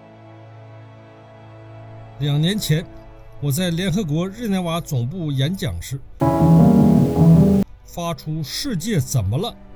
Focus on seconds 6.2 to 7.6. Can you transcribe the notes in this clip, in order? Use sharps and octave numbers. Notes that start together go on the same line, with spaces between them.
E1 C#4 E4
E2 E3
E1 G3 A#3
E2 E3
E1
E2 E3
E1 G3